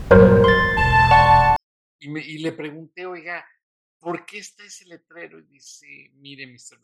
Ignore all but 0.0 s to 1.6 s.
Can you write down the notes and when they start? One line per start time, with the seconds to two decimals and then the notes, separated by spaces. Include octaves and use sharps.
0.11 G2 A#2 F#3 A#4 C5
0.44 E2 D3 C6 A6
0.78 E1 D3 A5
1.11 D5 F#5 C#6 E7